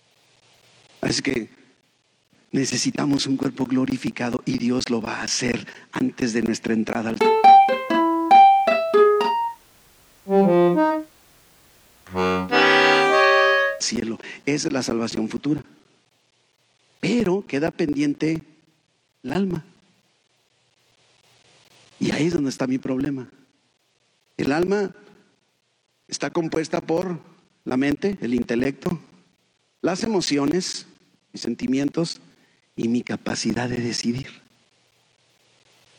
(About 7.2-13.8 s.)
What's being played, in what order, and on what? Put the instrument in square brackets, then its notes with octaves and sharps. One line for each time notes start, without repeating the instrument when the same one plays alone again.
[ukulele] A4
G5
C5
E4
G5
E5
G#4
A#5
[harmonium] G3
F3
D#4
[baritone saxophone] F#2
[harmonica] D#3 B3 C#4 [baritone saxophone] G4
[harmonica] C#5 D#5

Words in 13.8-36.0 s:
cielo. Esa es la salvación futura. Pero queda pendiente el alma. Y ahí es donde está mi problema. El alma está compuesta por la mente, el intelecto, las emociones, mis sentimientos y mi capacidad de decidir.